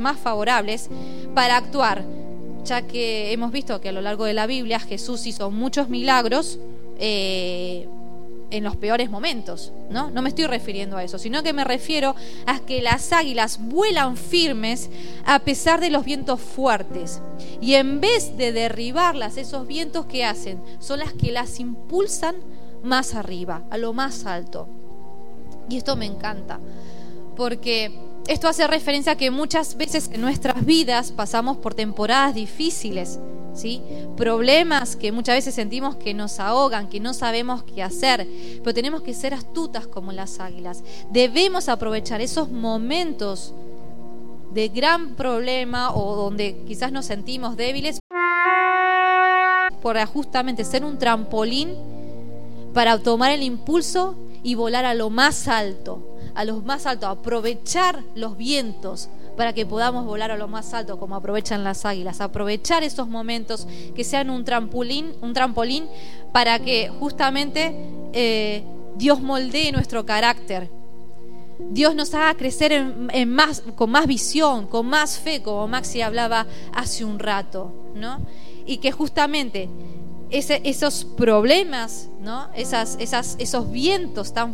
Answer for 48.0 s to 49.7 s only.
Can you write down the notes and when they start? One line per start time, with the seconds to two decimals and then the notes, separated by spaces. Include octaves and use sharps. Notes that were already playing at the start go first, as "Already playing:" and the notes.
48.13 F4
48.45 F#4